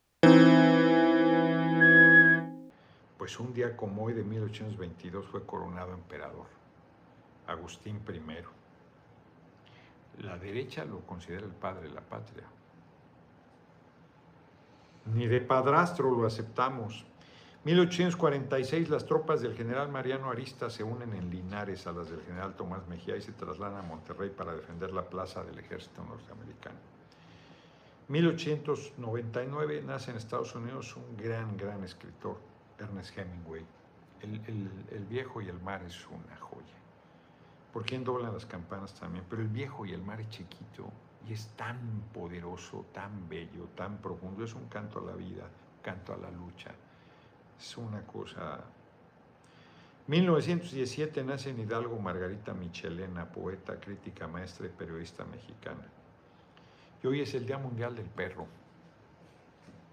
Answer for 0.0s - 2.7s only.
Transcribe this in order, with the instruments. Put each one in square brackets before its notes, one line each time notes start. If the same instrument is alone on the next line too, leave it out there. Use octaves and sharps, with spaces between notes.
[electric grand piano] E3 [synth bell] C4 D#4 C5
[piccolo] G#6